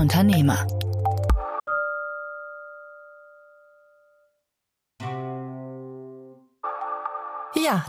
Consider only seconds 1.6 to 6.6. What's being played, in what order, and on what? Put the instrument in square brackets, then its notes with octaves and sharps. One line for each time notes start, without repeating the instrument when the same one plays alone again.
[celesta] D5 D#6 F6
[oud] C3 F#4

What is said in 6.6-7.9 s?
Ja,